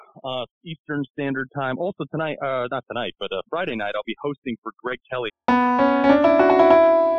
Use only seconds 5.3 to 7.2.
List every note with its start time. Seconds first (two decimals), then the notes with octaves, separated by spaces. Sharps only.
5.48 B3
5.79 C#4
6.04 C#4
6.09 D4
6.24 E4
6.39 F#4
6.50 F#4
6.59 E4
6.70 E4